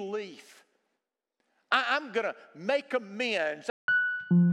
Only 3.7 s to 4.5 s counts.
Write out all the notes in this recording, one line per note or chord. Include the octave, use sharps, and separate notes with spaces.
F#6
F3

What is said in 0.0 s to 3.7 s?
leaf. I, am going to make amends.